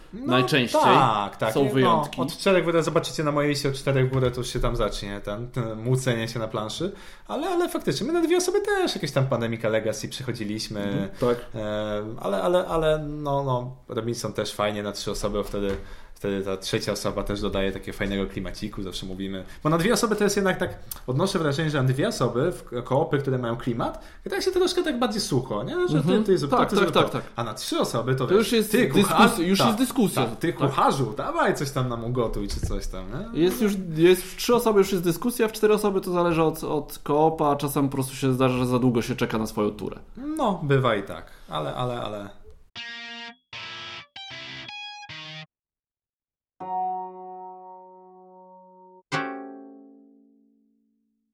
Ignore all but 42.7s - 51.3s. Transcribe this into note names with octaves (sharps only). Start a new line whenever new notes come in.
A#3
A#2 E4
G5
C3 E4
G#5
D#3
F#3 A#5
A3 C#4 F#4 G4 C5